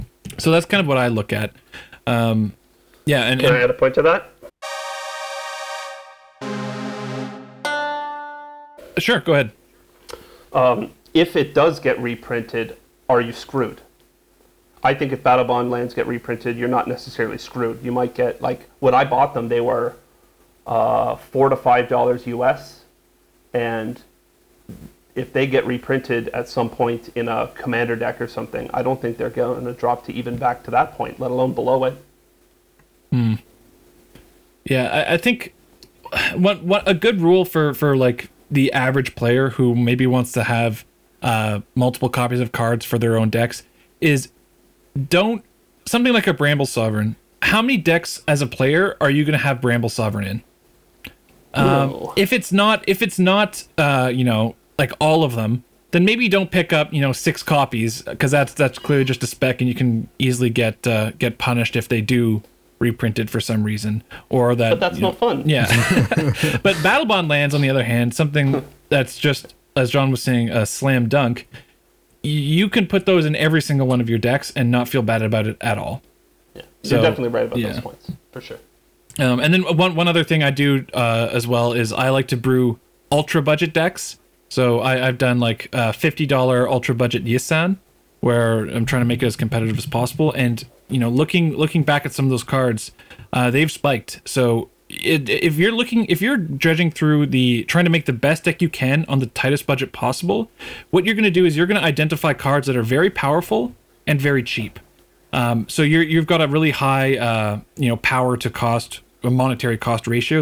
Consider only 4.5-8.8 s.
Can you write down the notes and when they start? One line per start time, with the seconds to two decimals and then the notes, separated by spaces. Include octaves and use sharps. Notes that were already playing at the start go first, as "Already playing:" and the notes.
4.62 C#5 D#5 G5 A#5 D6
6.41 C3 G#3 C4
7.65 D4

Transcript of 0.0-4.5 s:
So that's kind of what I look at. Um, yeah, and, Can I and add a point to that?